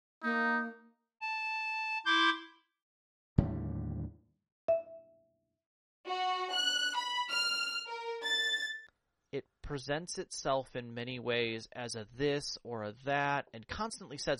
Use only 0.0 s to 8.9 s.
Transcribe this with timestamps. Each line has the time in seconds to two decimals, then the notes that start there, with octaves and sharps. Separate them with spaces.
0.23 A#3 D#4
1.21 A5
2.06 E4 C6 D6 G6
3.38 D#2 A2 D3 G3
4.68 E5
6.08 F#4
6.53 F#6
6.97 B5
7.30 F6
7.87 A#4
8.23 A6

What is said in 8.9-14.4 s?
it presents itself in many ways as a this or a that and constantly says